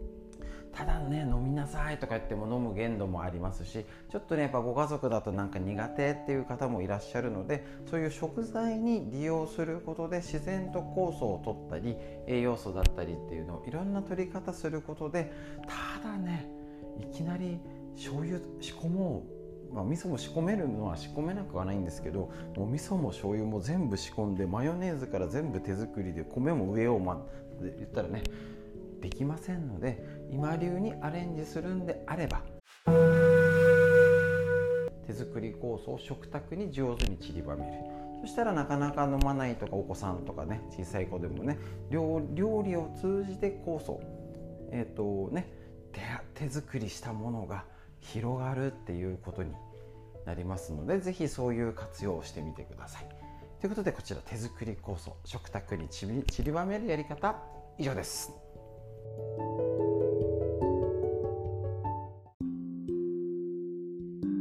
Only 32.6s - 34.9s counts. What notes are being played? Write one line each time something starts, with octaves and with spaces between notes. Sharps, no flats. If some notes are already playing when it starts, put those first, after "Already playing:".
G1 E3 B4